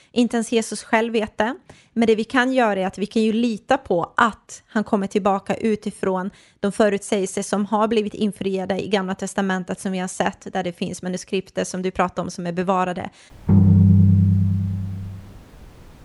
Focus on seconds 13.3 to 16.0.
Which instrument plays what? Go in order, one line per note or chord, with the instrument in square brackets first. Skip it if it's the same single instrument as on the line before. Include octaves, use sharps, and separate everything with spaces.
[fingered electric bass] G2 E3 F3 G3